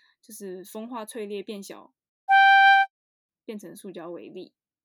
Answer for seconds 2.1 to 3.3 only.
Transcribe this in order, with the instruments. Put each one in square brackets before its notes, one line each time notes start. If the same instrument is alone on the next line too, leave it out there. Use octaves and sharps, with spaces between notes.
[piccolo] G5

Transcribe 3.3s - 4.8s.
变成塑胶微粒。